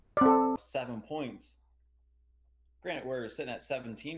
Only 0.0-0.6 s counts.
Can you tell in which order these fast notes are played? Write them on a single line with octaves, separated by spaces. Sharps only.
D5 C4 A4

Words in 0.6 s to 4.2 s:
seven points. Granted, we're sitting at 17